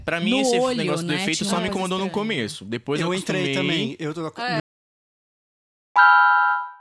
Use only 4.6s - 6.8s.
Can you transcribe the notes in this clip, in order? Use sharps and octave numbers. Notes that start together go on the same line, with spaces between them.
G#5 B5 E6 F6 G6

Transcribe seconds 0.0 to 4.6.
Pra mim, No esse olho, negócio do né? efeito Tinha só me incomodou no estranha. Começo. Depois eu, eu entrei também. Eu, tô- É.